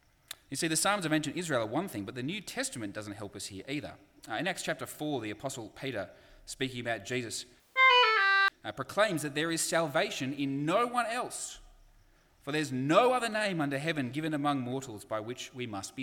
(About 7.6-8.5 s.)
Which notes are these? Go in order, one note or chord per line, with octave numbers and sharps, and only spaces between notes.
C5
B4
A4
G4